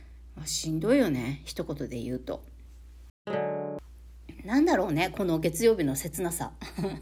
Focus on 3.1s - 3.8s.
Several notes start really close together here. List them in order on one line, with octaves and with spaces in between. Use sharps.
G#3 F#3 D3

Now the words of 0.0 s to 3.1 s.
まあ、しんどいよね一言で言うと。